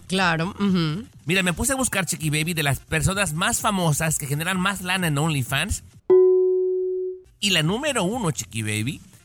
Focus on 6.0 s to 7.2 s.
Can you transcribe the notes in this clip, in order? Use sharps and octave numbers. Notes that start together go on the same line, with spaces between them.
F#4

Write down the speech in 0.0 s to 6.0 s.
Claro. Mira, me puse a buscar Chiqui Baby de las personas más famosas que generan más lana en OnlyFans.